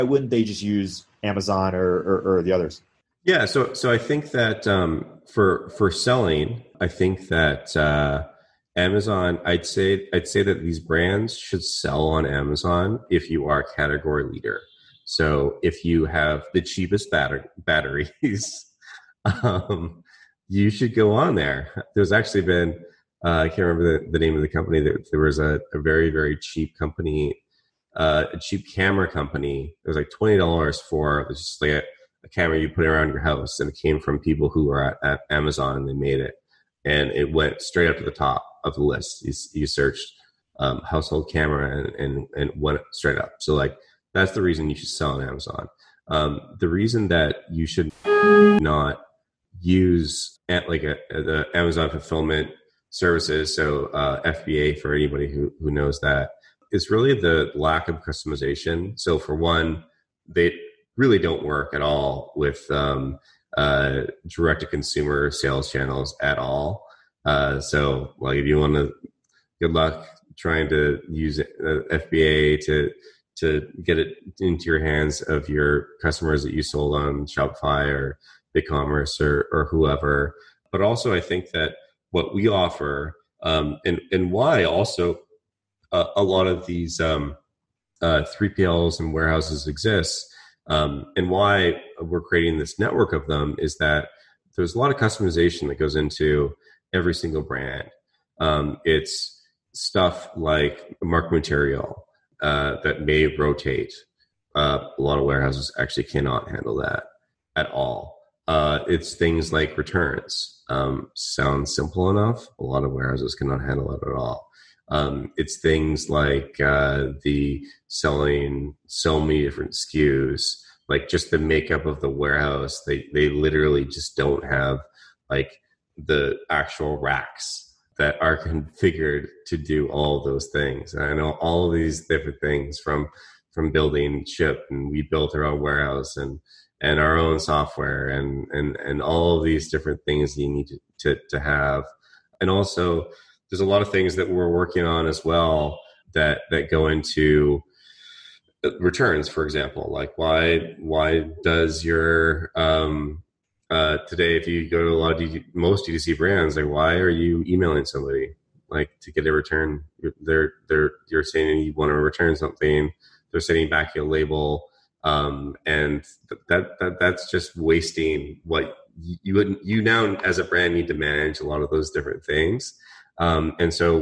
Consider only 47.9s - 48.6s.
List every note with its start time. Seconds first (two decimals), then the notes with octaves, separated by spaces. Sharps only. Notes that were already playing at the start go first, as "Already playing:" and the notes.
48.06 G#4
48.23 G#3
48.41 G#3